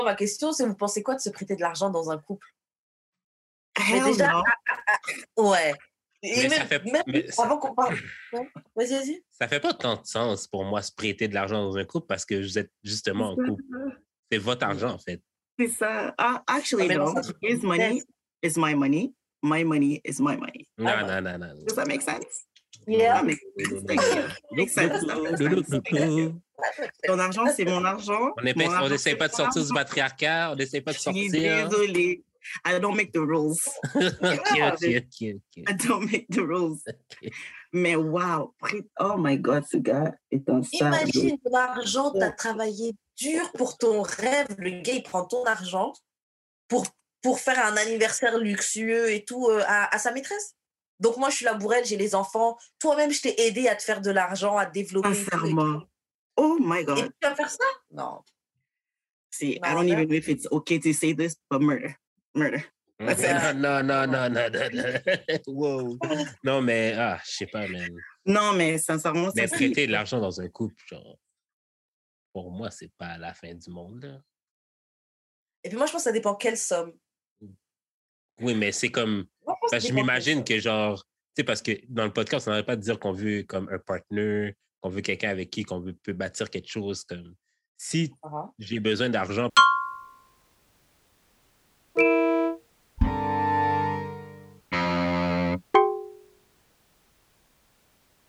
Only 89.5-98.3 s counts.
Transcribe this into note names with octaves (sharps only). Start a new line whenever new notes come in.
C6 C#6 F6
E4 A#4 D7 E7
G2 D3 C4 A#4 A5
F2
F#4 G#4 G5 C6 C#7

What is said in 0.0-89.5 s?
ma question, c'est vous pensez quoi de se prêter de l'argent dans un couple? Hell déjà- no. Ouais. Et Mais même, ça fait- même mais ça- avant qu'on parle. Ouais. Vas-y, vas-y. Ça fait pas tant de sens pour moi se prêter de l'argent dans un couple parce que vous êtes justement en couple. C'est votre argent, en fait. C'est ça. Uh, actually, no. His money is my money. My money is my money. Non, non, non, non. Does that make sense? Yeah. That makes sense. Ton argent, c'est mon argent. On n'essaie pas de sortir du argent. patriarcat, on n'essaie pas de Je suis sortir. désolée. I don't make the rules. ok, ok, ok, ok. I don't make the rules. Mais wow, oh my God, ce gars est un. Imagine ton argent, tu as travaillé dur pour ton rêve. Le gars, il prend ton argent pour, pour faire un anniversaire luxueux et tout euh, à, à sa maîtresse. Donc, moi, je suis la bourrelle, j'ai les enfants. Toi-même, je t'ai aidé à te faire de l'argent, à développer. Sincèrement. Oh my Et God. tu vas faire ça? Non. See, I No, don't even know if it's okay to say this, but murder. Murder. Non, non, non, non, non, non, non. Wow. Non, mais, ah, je sais pas, man. Non, mais sincèrement, Mais c'est prêter de l'argent dans un couple, genre, pour moi, c'est pas la fin du monde, là. Et puis, moi, je pense que ça dépend quelle somme. Oui, mais c'est comme, Moi, je m'imagine que genre, tu sais, parce que dans le podcast, on n'arrête pas de dire qu'on veut comme un partner, qu'on veut quelqu'un avec qui qu'on veut, peut bâtir quelque chose. Comme si. Ah, j'ai besoin d'argent